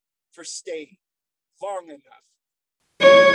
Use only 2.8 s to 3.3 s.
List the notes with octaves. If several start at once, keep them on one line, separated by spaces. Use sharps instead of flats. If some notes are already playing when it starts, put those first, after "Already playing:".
C#5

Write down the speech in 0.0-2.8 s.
for staying long enough